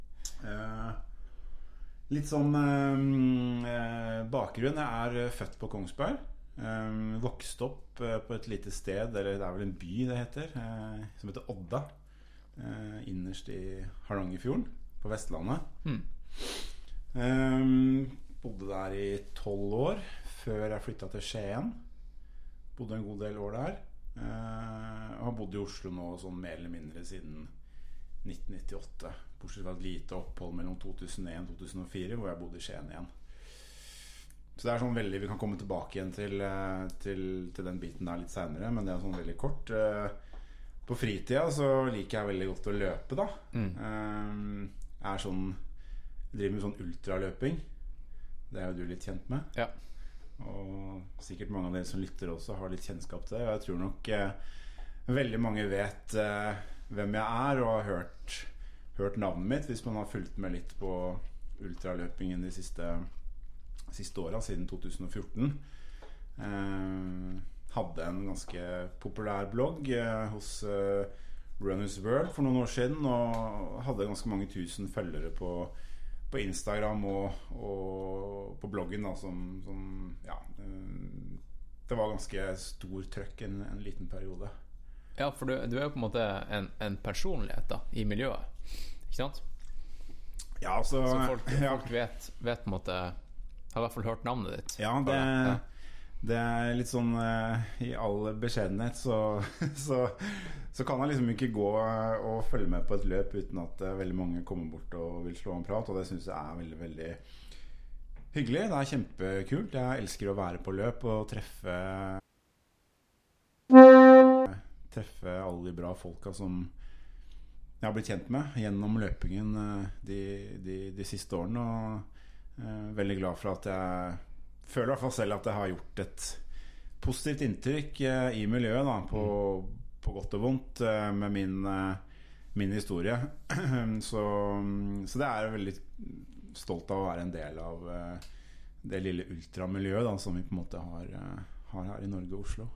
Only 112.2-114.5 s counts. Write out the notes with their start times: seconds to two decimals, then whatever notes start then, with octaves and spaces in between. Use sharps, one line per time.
113.72 C4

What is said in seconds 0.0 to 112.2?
Eh, litt sånn eh, eh, bakgrunn. Jeg er født på Kongsberg. Eh, vokste opp eh, på et lite sted, eller det er vel en by det heter, eh, som heter Odda. eh, innerst i Hardangerfjorden på Vestlandet. Eh, bodde der i tolv år før jeg flytta til Skien. Bodde en god del år der. Eh, og har bodd i Oslo nå sånn mer eller mindre siden 1998. Bortsett fra et lite opphold mellom 2001 og 2004 hvor jeg bodde i Skien igjen. Så det er sånn veldig Vi kan komme tilbake igjen til, eh, til, til den biten der litt seinere, men det er sånn veldig kort. Eh, På fritida så liker jeg veldig godt å løpe, da. Eh, Jeg er sånn jeg driver med sånn ultraløping. Det er jo du litt kjent med. ja. Og sikkert mange av dere som lytter også har litt kjennskap til det. Og jeg tror nok eh, veldig mange vet eh, hvem jeg er og har hørt, hørt navnet mitt hvis man har fulgt med litt på ultraløpingen de siste, siste åra, siden 2014. Eh, hadde en ganske populær blogg eh, hos eh, Runners World for noen år siden og hadde ganske mange tusen følgere på på Instagram og, og på bloggen da, som, som Ja. eh, Det var ganske stor trøkk en, en liten periode. ja, for du, du er jo på en måte en, en personlighet da, i miljøet. Ikke sant? Ja, altså Så folk, ja, vet, vet på en måte Har i hvert fall hørt navnet ditt. ja, det, Ja. Det er litt sånn eh, I all beskjedenhet så, så, så kan jeg liksom ikke gå og følge med på et løp uten at eh, veldig mange kommer bort og vil slå en prat, og det syns jeg er veldig, veldig hyggelig. Det er kjempekult. Jeg elsker å være på løp og treffe,